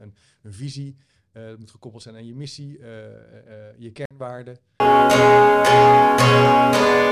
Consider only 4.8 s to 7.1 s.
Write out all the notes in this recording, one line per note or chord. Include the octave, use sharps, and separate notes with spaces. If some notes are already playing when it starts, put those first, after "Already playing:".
Already playing: B2 G#3 C#4
B2 G#3 C#4
B2 G#3 C#4
B2 G#3 C#4
G#3 B3 D4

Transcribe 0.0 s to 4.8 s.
Een, een visie, dat moet gekoppeld zijn aan je missie, je kernwaarden